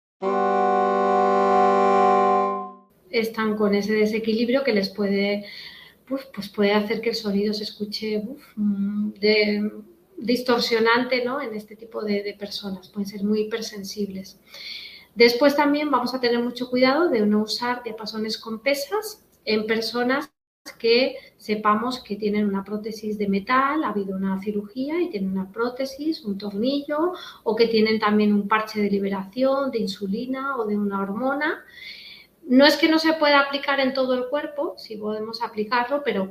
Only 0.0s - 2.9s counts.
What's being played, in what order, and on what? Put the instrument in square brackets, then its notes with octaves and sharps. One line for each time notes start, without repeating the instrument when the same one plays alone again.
[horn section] G3 B3 F#4 F#5 C6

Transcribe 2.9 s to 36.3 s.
están con ese desequilibrio que les puede pues puede hacer que el sonido se escuche mm, distorsionante ¿no? en este tipo de, personas, pueden ser muy hipersensibles. Después también vamos a tener mucho cuidado de no usar diapasones con pesas en personas que sepamos que tienen una prótesis de metal, ha habido una cirugía y tienen una prótesis, un tornillo, o que tienen también un parche de liberación de insulina o de una hormona no es que no se pueda aplicar en todo el cuerpo, sí podemos aplicarlo, pero